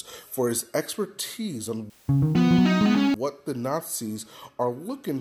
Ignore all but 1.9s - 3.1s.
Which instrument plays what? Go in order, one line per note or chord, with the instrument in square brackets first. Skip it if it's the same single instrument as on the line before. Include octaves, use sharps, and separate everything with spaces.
[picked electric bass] C#3
D#3
[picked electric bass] F3 [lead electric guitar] B3
[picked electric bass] F3
F#3
[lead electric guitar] D#4
[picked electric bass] G#3 [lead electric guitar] B3
[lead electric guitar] C#4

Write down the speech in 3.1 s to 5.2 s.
what the Nazis are looking